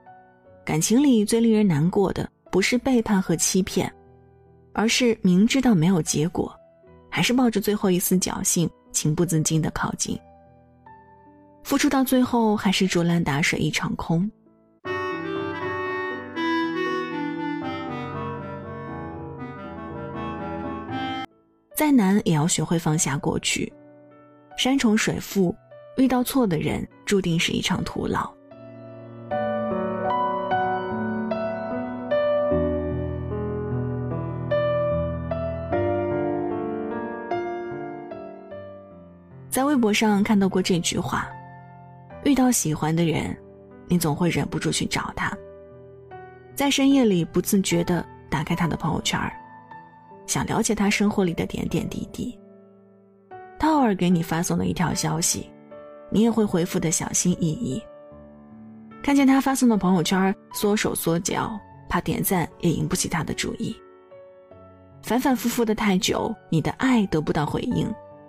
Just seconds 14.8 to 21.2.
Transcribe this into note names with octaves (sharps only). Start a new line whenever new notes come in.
G2 F#4
E3
G4
G2
E4
G2 F#4
G2
B3
B3 E4
E3
F#4
B3
E3 D4
E3 D4
G2 C4
F#1 B3
F#1 A3
F#1 G3
F#1 A3
E2
F#1
C3 B3
G3
E2
A3
F#1
G3
E2 A3
E2 G3
G3
C3 A3
A1 C4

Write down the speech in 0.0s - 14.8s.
感情里最令人难过的。”不是背叛和欺骗，而是明知道没有结果，还是抱着最后一丝侥幸，情不自禁的靠近。付出到最后，还是竹篮打水一场空。